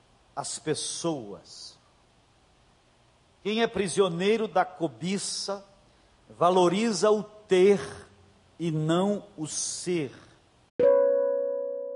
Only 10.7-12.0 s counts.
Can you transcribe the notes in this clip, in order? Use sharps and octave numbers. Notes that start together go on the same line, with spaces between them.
B4 C#5